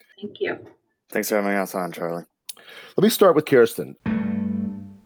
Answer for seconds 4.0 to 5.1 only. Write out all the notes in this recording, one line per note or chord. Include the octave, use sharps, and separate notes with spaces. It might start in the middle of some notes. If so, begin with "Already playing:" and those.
G2 A3